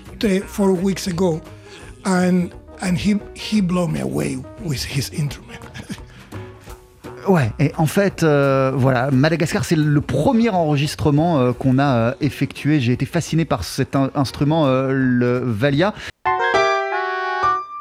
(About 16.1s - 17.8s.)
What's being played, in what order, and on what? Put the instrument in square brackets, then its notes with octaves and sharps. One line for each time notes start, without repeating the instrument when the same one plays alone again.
[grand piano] F#4 [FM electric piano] A5 C6
[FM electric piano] A#4 G#6 [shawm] C5
[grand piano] G4 E5 G5 [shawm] D6
[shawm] F#4 [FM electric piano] G#5
[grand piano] D6